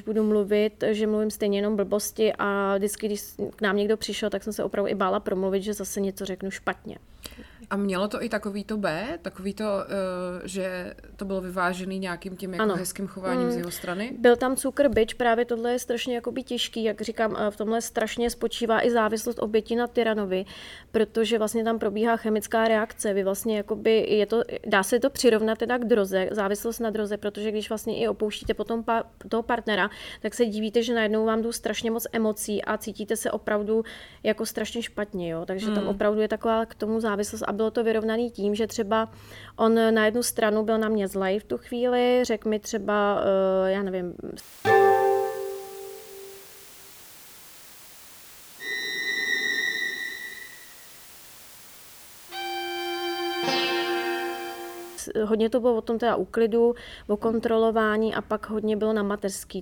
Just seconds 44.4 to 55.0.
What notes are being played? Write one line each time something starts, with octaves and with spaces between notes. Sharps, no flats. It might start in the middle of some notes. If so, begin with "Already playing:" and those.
G4 A4 C5
A#6 B6
F4 G5
A#3 C4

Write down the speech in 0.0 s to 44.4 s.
budu mluvit, že mluvím stejně jenom blbosti a vždycky, když k nám někdo přišel, tak jsem se opravdu i bála promluvit, že zase něco řeknu špatně. A mělo to i takový to B, takový to, uh, že to bylo vyvážený nějakým tím jako ano. hezkým chováním mm. z jeho strany? Byl tam cukr, byč, právě tohle je strašně jakoby těžký, jak říkám, v tomhle strašně spočívá i závislost oběti na tyranovi, protože vlastně tam probíhá chemická reakce, vy vlastně jakoby je to, dá se to přirovnat teda k droze, závislost na droze, protože když vlastně i opouštíte potom pa, toho partnera, tak se divíte, že najednou vám jdu strašně moc emocí a cítíte se opravdu jako strašně špatně, jo? takže mm. tam opravdu je taková k tomu závislost a bylo to vyrovnaný tím, že třeba on na jednu stranu byl na mě zlej v tu chvíli, řekl mi třeba, eh, já nevím,